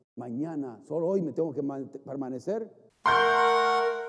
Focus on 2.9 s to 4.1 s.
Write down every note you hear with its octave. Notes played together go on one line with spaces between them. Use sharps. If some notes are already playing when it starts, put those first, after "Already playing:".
A3 A#4 F#5 C6 G6